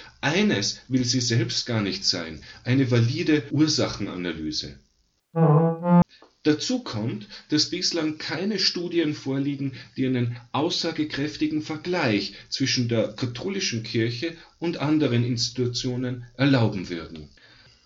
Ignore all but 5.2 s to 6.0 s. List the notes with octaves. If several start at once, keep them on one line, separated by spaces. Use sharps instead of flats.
E3
D3
E3
F3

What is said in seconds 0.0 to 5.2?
Eines will sie selbst gar nicht sein, eine valide Ursachenanalyse.